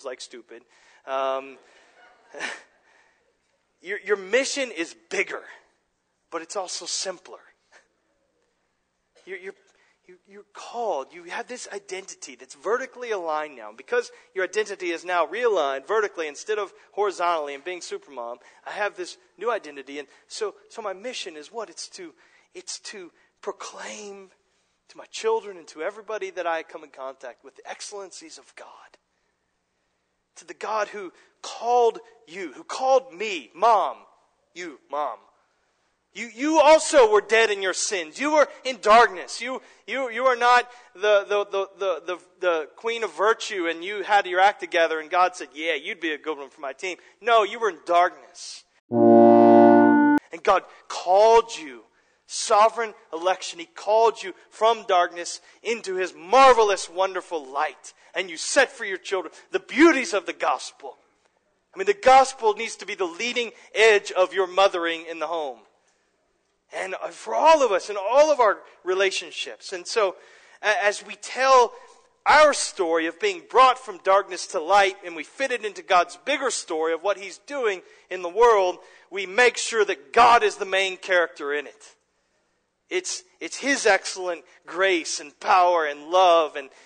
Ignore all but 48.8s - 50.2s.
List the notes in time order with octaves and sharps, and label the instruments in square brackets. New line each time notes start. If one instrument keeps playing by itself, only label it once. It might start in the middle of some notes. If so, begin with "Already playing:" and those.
[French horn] A#2 [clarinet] D4